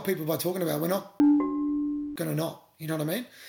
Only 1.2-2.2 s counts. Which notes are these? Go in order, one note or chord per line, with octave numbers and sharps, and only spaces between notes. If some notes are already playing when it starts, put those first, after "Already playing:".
Already playing: D4
F#4